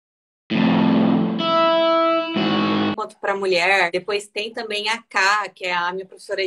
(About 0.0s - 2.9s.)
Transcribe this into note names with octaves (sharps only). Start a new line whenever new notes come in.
F2 A2
E4
G#2 F#4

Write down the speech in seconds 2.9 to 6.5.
quanto para mulher. Depois tem também a K, que é a minha professora